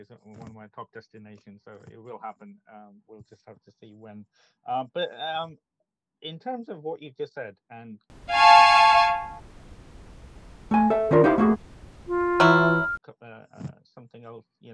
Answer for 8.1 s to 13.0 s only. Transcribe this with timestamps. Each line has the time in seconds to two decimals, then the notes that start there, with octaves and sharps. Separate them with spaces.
8.30 F5 G#5 A5 C#6
10.71 A3 G#5
10.90 A4 E5
11.11 D#3 C#4 D4 F4 A#4
11.24 D#4 E4 G4 C5 F5
11.38 A3 A#3 F#4 G#4
12.07 F4
12.40 E3 F#3 E4 F6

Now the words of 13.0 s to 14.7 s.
uh, uh, something else, you